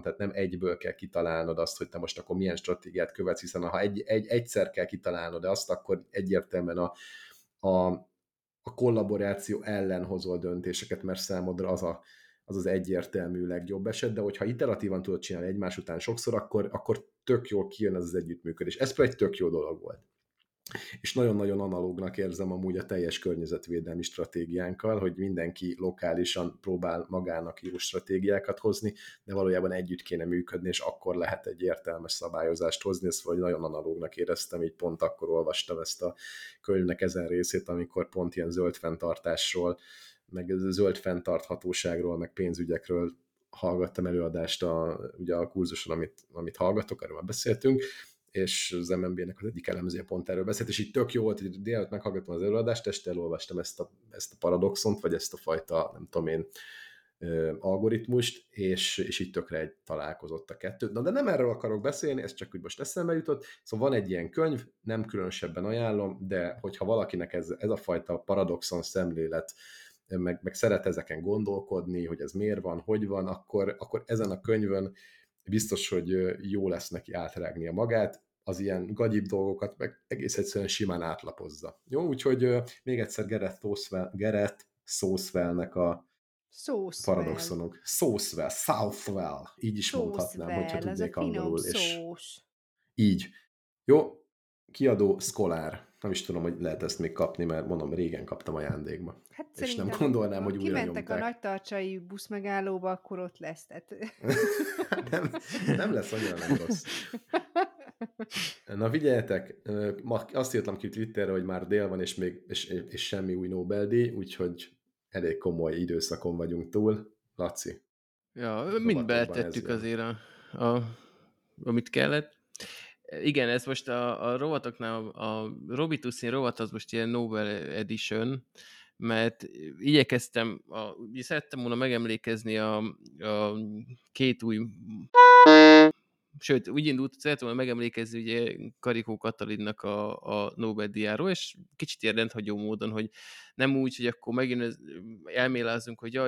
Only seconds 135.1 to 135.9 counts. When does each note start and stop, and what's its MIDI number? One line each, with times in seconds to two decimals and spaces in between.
135.16 135.42 71
135.46 135.83 51